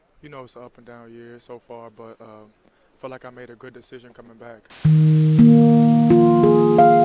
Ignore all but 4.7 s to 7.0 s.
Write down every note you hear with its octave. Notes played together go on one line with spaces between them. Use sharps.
D#3
A#3
F4
G#4
F5